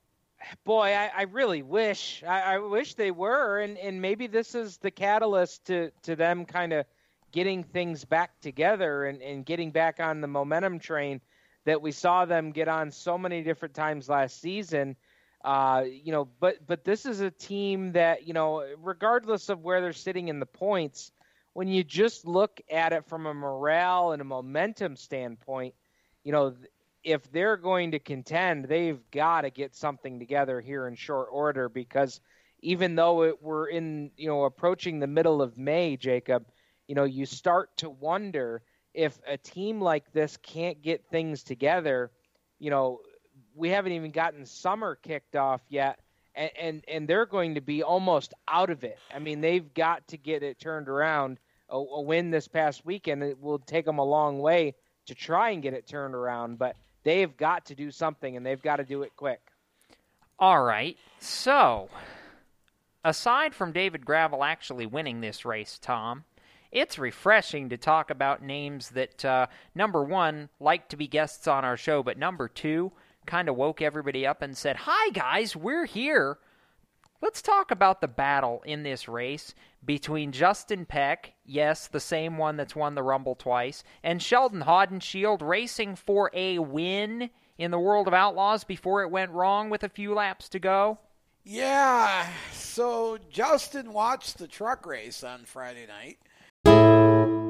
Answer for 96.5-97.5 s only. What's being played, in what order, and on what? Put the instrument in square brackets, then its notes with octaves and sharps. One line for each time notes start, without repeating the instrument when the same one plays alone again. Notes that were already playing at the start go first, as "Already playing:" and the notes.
[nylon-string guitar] A2 E4 G#4